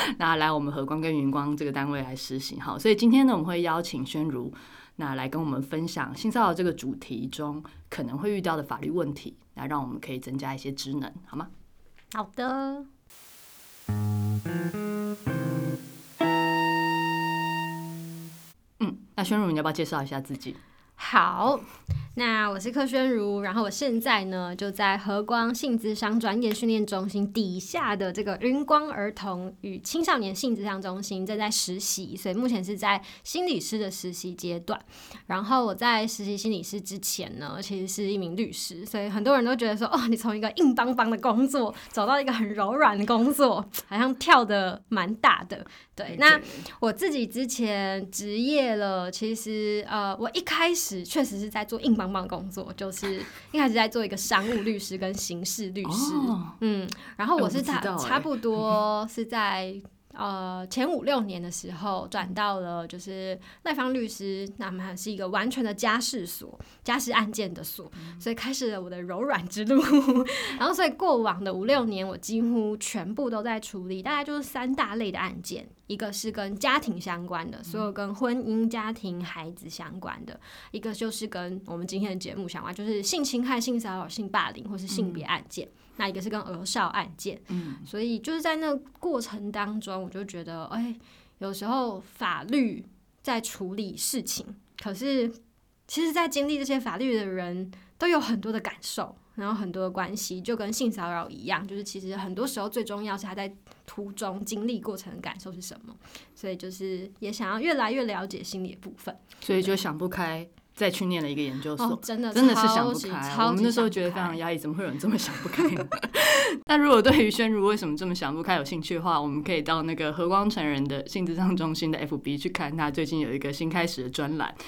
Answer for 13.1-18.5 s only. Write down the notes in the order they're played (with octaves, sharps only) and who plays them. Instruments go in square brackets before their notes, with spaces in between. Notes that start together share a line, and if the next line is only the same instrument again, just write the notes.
[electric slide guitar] G#2
E3 F3
G#3
C3 D#3 E3 C5
[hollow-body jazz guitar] E3 E4 [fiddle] A#5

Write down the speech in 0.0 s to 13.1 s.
那来我们和光跟云光这个单位来实习。好，所以今天呢，我们会邀请宣如。那来跟我们分享性骚扰这个主题中可能会遇到的法律问题，来让我们可以增加一些职能，好吗？好的，